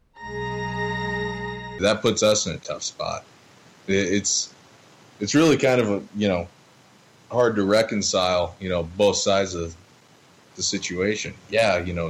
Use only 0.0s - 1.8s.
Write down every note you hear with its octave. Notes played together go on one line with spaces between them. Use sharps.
B1 G#3 G#4 A#5 A#6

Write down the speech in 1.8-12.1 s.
that puts us in a tough spot. It, it's it's really kind of a you know hard to reconcile you know both sides of the situation. Yeah, you know